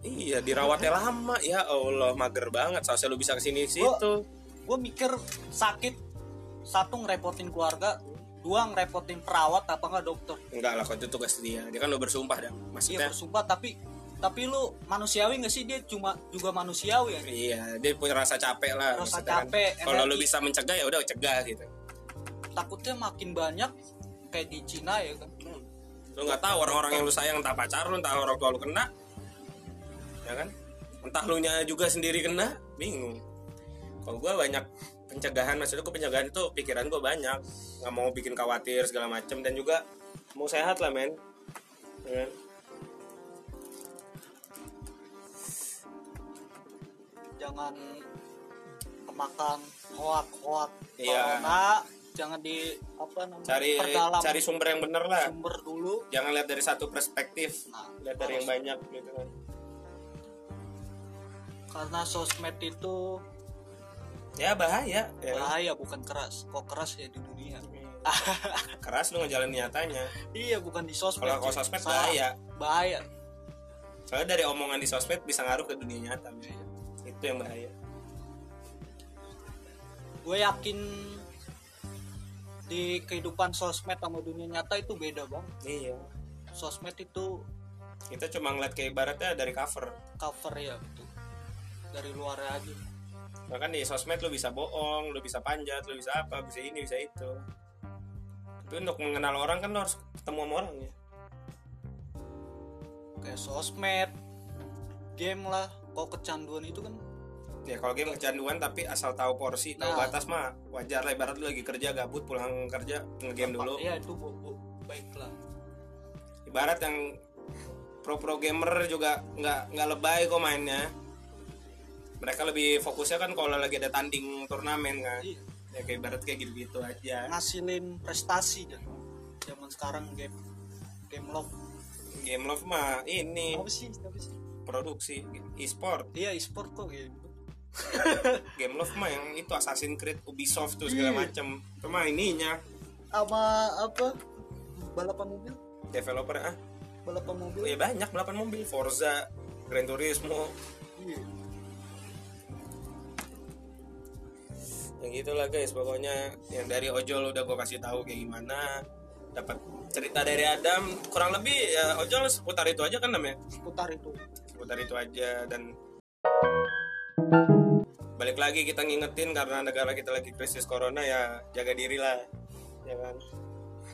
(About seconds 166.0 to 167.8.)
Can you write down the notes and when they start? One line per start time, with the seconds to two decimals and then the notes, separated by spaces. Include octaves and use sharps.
166.25 A#4 B4 C#5 D#5 F#5 A#5
166.42 E2 B4 C#6 G6
166.65 G6 G#6
167.18 E3 D#4
167.32 E3 G5 A5 F6
167.49 D3 D#3 G3 G#3 E4 G#4